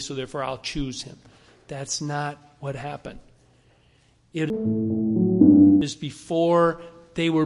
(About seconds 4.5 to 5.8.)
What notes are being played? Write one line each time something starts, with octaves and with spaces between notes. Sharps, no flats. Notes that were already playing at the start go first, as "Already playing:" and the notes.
Already playing: A3
A2
A2
F#3
G2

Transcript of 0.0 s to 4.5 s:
so therefore I'll choose him. That's not what happened. It